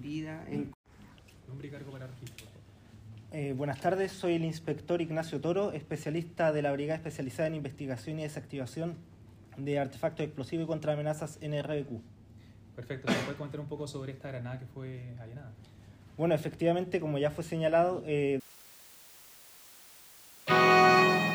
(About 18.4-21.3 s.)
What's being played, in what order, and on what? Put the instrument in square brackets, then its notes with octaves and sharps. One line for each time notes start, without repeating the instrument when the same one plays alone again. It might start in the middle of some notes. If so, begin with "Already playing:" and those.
[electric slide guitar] E3 F#3 G#3 [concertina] B3 F#5 D#6 [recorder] F#4 [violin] D#5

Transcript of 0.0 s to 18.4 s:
vida en... Nombre y cargo para registro. Eh, buenas tardes, soy el inspector Ignacio Toro, especialista de la Brigada Especializada en Investigación y Desactivación de Artefactos Explosivos y contra amenazas NRBQ. Perfecto, ¿me puede comentar un poco sobre esta granada que fue allanada? Bueno, efectivamente, como ya fue señalado, eh,